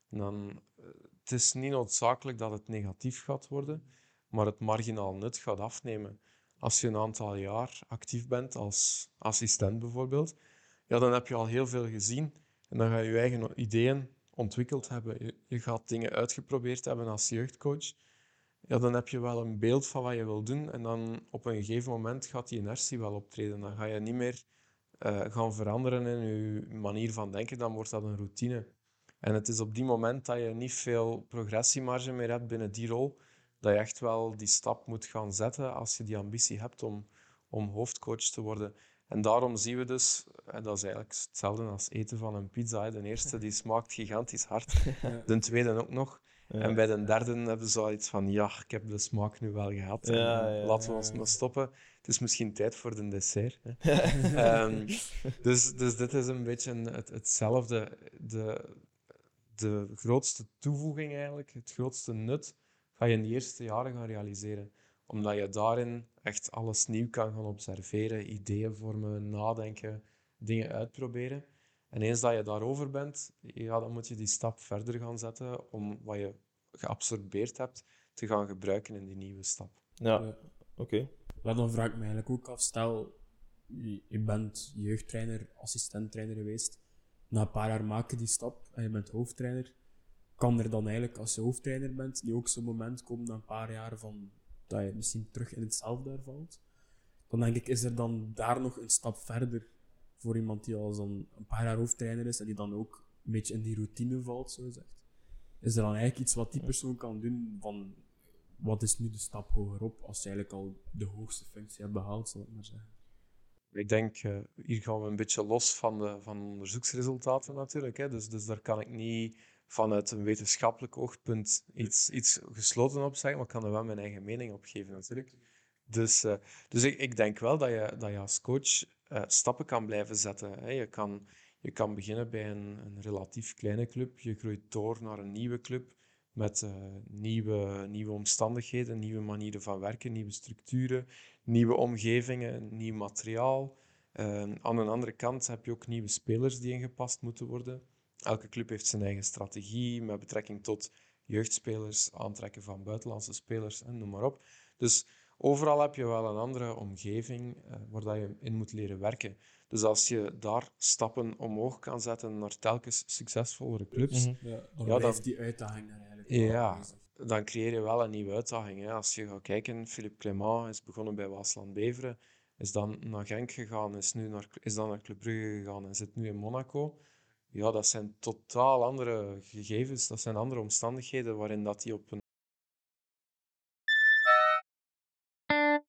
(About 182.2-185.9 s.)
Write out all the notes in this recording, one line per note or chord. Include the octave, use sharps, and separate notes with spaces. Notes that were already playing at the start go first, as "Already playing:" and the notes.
A6
D#5 F#5 E6
D4